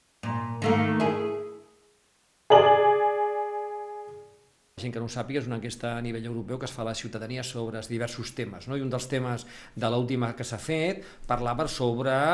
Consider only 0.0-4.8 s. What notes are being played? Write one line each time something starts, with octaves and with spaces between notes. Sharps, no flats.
A#2
D#3 A3 A#3
E4 G#4
G#4 D5 F#7